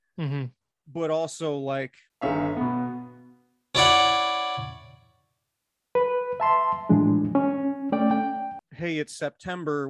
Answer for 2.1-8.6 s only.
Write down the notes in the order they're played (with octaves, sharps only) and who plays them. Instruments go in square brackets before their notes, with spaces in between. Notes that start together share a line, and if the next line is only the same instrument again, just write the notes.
[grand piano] G1 D3 D#3 C#4 E5 F5
B2 B3
[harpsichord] C#4 E4 D5 F#5
[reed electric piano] B4
E5 A5 C6
A2 E3 F3 G#3 D4
C#4
A3 C#4 D5 G5
G5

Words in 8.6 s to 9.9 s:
hey, it's September.